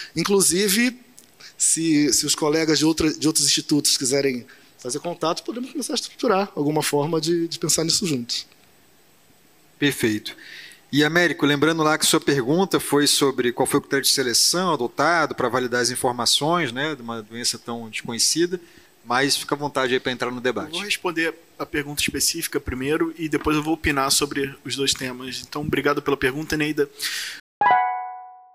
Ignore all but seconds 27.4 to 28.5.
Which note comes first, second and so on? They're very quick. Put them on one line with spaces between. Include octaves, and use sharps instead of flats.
G#5 B5 F#5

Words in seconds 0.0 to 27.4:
Inclusive, se, se os colegas de, outra, de outros institutos quiserem fazer contato, podemos começar a estruturar alguma forma de, de pensar nisso juntos. Perfeito. E Américo, lembrando lá que sua pergunta foi sobre qual foi o critério de seleção adotado para validar as informações né, de uma doença tão desconhecida, mas fica à vontade aí para entrar no debate. Eu vou responder a pergunta específica primeiro e depois eu vou opinar sobre os dois temas. Então, obrigado pela pergunta, Neida.